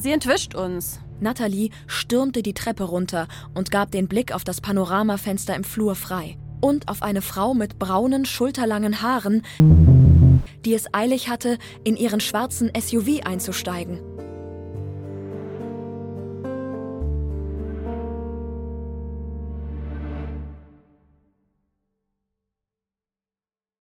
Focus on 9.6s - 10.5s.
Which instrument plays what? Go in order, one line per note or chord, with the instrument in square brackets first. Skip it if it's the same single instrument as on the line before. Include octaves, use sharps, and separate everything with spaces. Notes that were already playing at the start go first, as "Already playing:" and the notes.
Already playing: [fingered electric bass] D#3
E2
C3
E2
C3